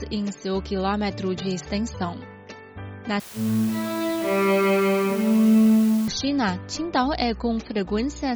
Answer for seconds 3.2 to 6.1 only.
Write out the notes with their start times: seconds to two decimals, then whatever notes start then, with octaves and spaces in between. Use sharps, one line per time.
3.35 A2
3.72 E4
4.25 G3
5.13 A3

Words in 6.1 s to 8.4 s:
China, Qingdao é com frequência